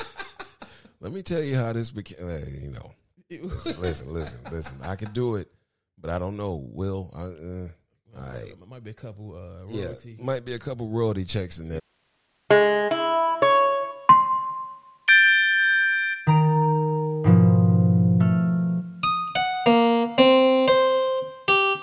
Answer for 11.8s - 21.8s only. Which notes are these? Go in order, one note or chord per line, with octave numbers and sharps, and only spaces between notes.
G#3
E4
C#5
C6
G6 A6 D7 G7
D#3 A#5 D7
G#2 B2 F3
A3 F6
D#6
F#5
A#3
C4
C5
G4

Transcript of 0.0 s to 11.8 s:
Let me tell you how this became. eh, You know, listen, listen, listen, listen. I can do it, but I don't know. Will I? Uh, right. Might be a couple uh, Yeah, might be a couple royalty checks in there.